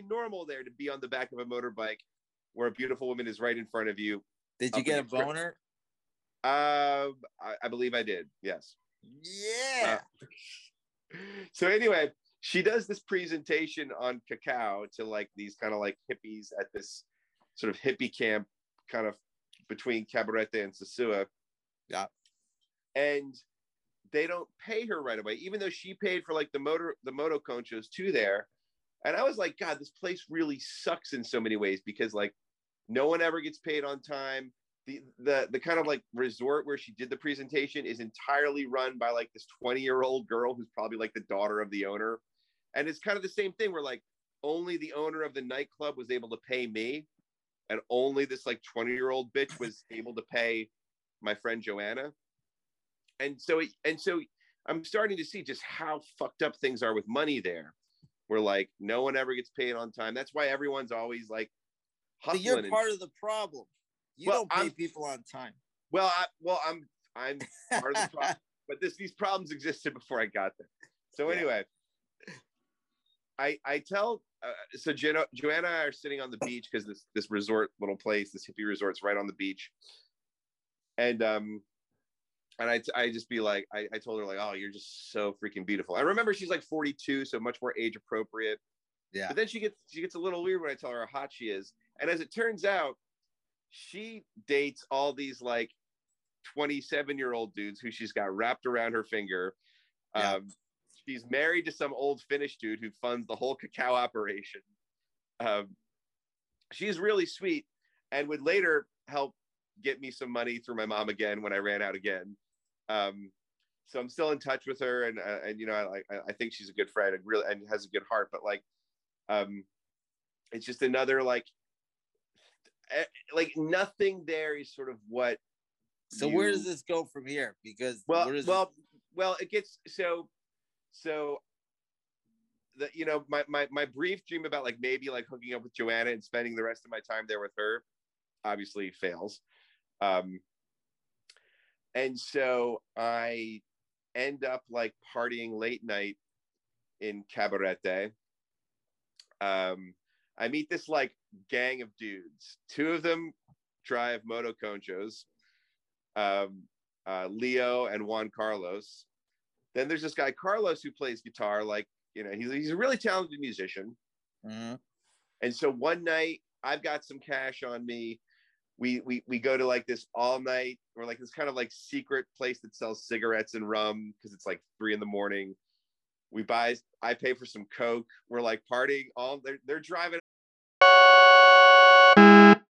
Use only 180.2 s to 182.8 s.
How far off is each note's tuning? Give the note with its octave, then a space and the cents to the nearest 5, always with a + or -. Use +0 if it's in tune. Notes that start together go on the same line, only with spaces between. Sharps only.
C#5 +0 F#5 +0
G#3 -30 E4 -5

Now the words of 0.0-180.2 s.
normal there to be on the back of a motorbike where a beautiful woman is right in front of you. Did you get a in the script. boner? Um, I, I believe I did. Yes. Yeah. so anyway, she does this presentation on cacao to like these kind of like hippies at this sort of hippie camp, kind of between Cabarete and Sosua. Yeah. And they don't pay her right away, even though she paid for like the motor, the moto conchos too there. And I was like, God, this place really sucks in so many ways because like no one ever gets paid on time. The, the the kind of like resort where she did the presentation is entirely run by like this 20 year old girl who's probably like the daughter of the owner. And it's kind of the same thing where like only the owner of the nightclub was able to pay me and only this like 20 year old bitch was able to pay my friend joanna. And so it, and so i'm starting to see just how fucked up things are with money there where like no one ever gets paid on time. That's why everyone's always like You're and- part of the problem. You Well, don't pay I'm- people on time. well I, well i'm i'm part of the problem but this these problems existed before I got there. So Yeah. anyway, I I tell uh, so Jenna, Joanna and I are sitting on the beach because this this resort little place, this hippie resort's right on the beach, and um, and I I just be like I, I told her like oh you're just so freaking beautiful. I remember she's like 42, so much more age appropriate. Yeah. But then she gets she gets a little weird when I tell her how hot she is, and as it turns out, she dates all these like 27 year old dudes who she's got wrapped around her finger. Yeah. Um, she's married to some old Finnish dude who funds the whole cacao operation. Um, she's really sweet and would later help get me some money through my mom again when I ran out again. Um, so I'm still in touch with her, and uh, and you know I I think she's a good friend and really and has a good heart. But like, um, it's just another like, like nothing there is sort of what So where does this go from here? Because well well well it gets so so That you know my, my my brief dream about like maybe like hooking up with joanna and spending the rest of my time there with her obviously fails um and so i end up like partying late night in cabarete um i meet this like gang of dudes two of them drive moto conchos um uh, Leo and Juan Carlos. Then there's this guy Carlos who plays guitar. Like you know, he's he's a really talented musician. Mhm. And so one night I've got some cash on me. We we we go to like this all night or like this kind of like secret place that sells cigarettes and rum because it's like three in the morning. We buy. I pay for some coke. We're like partying all. They're they're driving